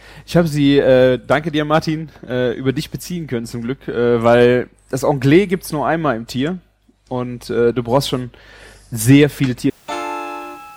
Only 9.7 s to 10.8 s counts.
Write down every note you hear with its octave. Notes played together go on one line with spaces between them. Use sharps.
D4 F4 A4 F5 G#5 A5 E6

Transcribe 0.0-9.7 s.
Ich habe sie, äh, danke dir Martin, äh, über dich beziehen können zum Glück, äh, weil das Anglais gibt's nur einmal im Tier und äh, du brauchst schon sehr viele Tiere.